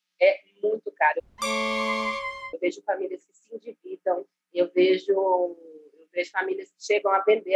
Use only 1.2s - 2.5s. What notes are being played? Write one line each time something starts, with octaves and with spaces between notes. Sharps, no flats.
A3 C#5 C6 D6